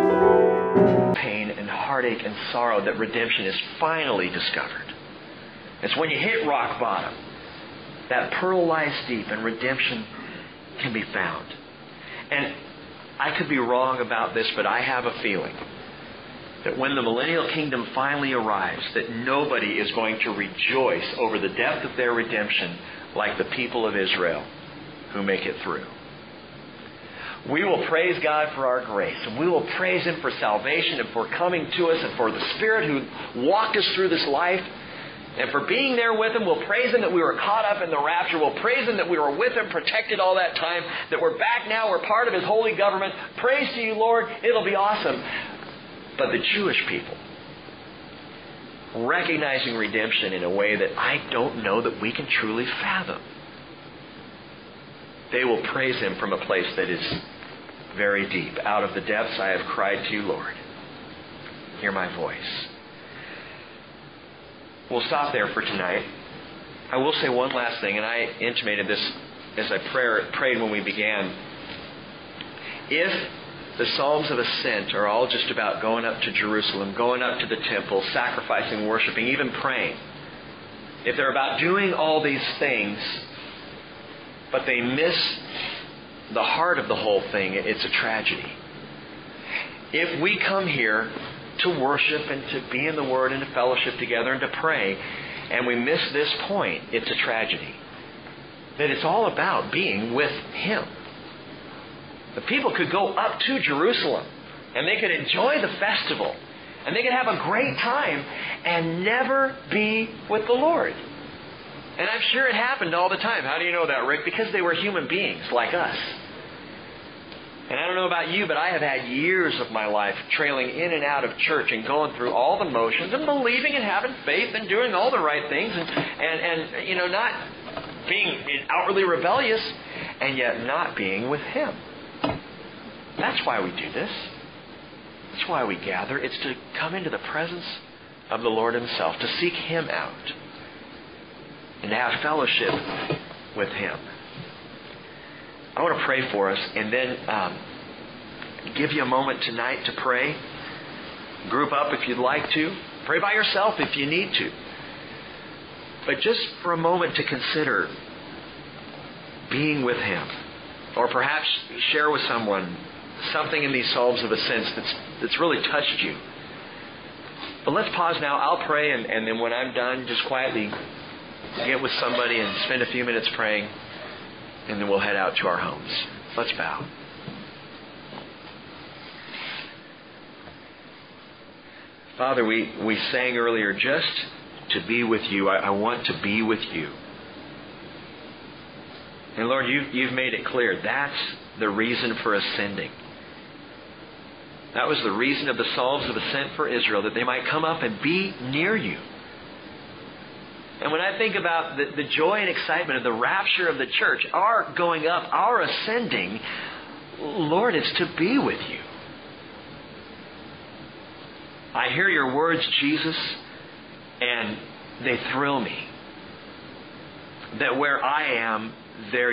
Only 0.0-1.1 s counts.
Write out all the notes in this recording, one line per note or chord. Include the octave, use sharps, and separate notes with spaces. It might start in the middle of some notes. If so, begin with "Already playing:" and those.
Already playing: C3 F#3 E4 G4
B4
F#4 A4
B2 F#3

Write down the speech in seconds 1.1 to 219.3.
pain and heartache and sorrow that redemption is finally discovered. It's when you hit rock bottom. That pearl lies deep and redemption can be found. And I could be wrong about this, but I have a feeling that when the millennial kingdom finally arrives, that nobody is going to rejoice over the depth of their redemption like the people of Israel who make it through. We will praise God for our grace, and we will praise Him for salvation and for coming to us and for the Spirit who walked us through this life and for being there with Him. We'll praise Him that we were caught up in the rapture. We'll praise Him that we were with Him, protected all that time, that we're back now, we're part of His holy government. Praise to you, Lord. It'll be awesome. But the Jewish people, recognizing redemption in a way that I don't know that we can truly fathom. They will praise Him from a place that is very deep. Out of the depths I have cried to you, Lord. Hear my voice. We'll stop there for tonight. I will say one last thing, and I intimated this as I prayer, prayed when we began. If the Psalms of Ascent are all just about going up to Jerusalem, going up to the temple, sacrificing, worshiping, even praying. If they're about doing all these things, but they miss the heart of the whole thing, it's a tragedy. If we come here to worship and to be in the Word and to fellowship together and to pray, and we miss this point, it's a tragedy. That it's all about being with Him. The people could go up to Jerusalem and they could enjoy the festival and they could have a great time and never be with the Lord. And I'm sure it happened all the time. How do you know that, Rick? Because they were human beings like us. And I don't know about you, but I have had years of my life trailing in and out of church and going through all the motions and believing and having faith and doing all the right things and, and, and you know, not being outwardly rebellious and yet not being with Him. That's why we do this. That's why we gather. It's to come into the presence of the Lord Himself, to seek Him out, and to have fellowship with Him. I want to pray for us and then um, give you a moment tonight to pray. Group up if you'd like to. Pray by yourself if you need to. But just for a moment to consider being with Him. Or perhaps share with someone something in these Psalms of Ascents that's, that's really touched you. But let's pause now. I'll pray, and, and then when I'm done, just quietly get with somebody and spend a few minutes praying, and then we'll head out to our homes. Let's bow. Father, we, we sang earlier, just to be with you. I, I want to be with you. And Lord, you, you've made it clear that's the reason for ascending. That was the reason of the Psalms of Ascent for Israel, that they might come up and be near you. And when I think about the, the joy and excitement of the rapture of the church, our going up, our ascending, Lord, it's to be with you. I hear your words, Jesus, and they thrill me. That where I am, there